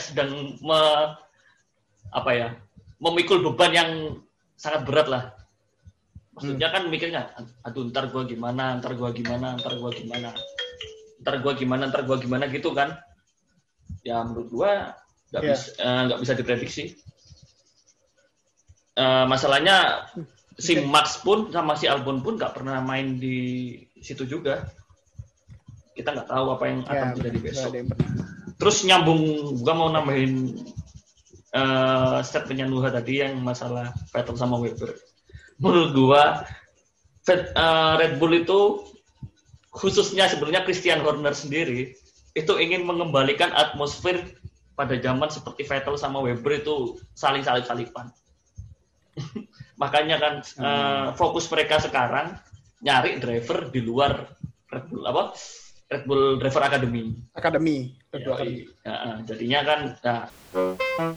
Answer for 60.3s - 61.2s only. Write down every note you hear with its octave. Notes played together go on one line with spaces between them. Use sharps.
F#2
C5
E3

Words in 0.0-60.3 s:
sedang me, apa ya memikul beban yang sangat berat lah maksudnya kan mikirnya aduh ntar gua gimana ntar gua gimana ntar gua gimana ntar gua gimana ntar gua gimana gitu kan. Ya menurut gua nggak Iya. bisa eh, nggak bisa diprediksi. Eh, masalahnya si Max pun sama si Albon pun nggak pernah main di situ juga. Kita nggak tahu apa yang akan Ya, terjadi besok. terus nyambung gua mau nambahin eh statementnya Nuha tadi yang masalah Vettel sama Weber. Menurut gua eh, Red Bull itu khususnya sebenarnya Christian Horner sendiri itu ingin mengembalikan atmosfer pada zaman seperti Vettel sama Weber itu saling salip salipan makanya kan eh, fokus mereka sekarang nyari driver di luar Red Bull apa? Red Bull Driver Academy. Akademi. Red Bull Ya, Academy. Ya, jadinya kan, nah,